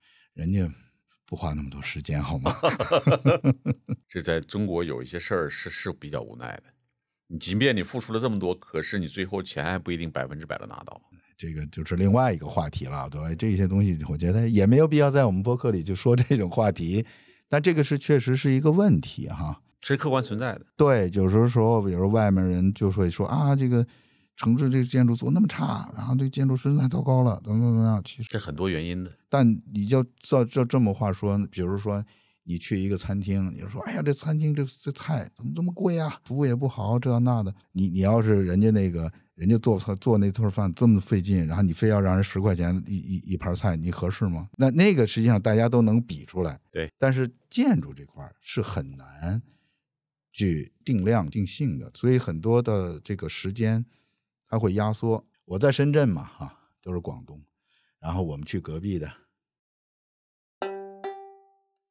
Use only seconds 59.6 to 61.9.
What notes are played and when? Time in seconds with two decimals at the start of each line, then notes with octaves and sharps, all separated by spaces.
60.62 G3
61.04 G4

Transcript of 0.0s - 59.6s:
人家不花那么多时间好吗？这在中国有一些事儿是是比较无奈的。你即便你付出了这么多，可是你最后钱还不一定百分之百的拿到。这个就是另外一个话题了，对吧？这些东西我觉得也没有必要在我们播客里就说这种话题，但这个是确实是一个问题哈。是客观存在的。对，有时候说，比如外面人就会说啊，这个城市这个建筑做那么差，然后这个建筑师太糟糕了，等等等等？其实，这很多原因的。但你就照照这么话说，比如说你去一个餐厅，你就说，哎呀，这餐厅这这菜怎么这么贵啊？服务也不好，这那的。你你要是人家那个人家做做那顿饭这么费劲，然后你非要让人十块钱一一一盘菜，你合适吗？那那个实际上大家都能比出来。对，但是建筑这块是很难去定量定性的，所以很多的这个时间它会压缩。我在深圳嘛，哈、都是广东，然后我们去隔壁的这个